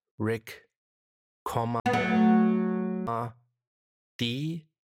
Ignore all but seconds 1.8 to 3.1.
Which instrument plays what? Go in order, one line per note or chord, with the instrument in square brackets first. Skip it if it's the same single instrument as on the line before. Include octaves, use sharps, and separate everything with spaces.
[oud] B3
F#3 A3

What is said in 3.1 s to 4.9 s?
D.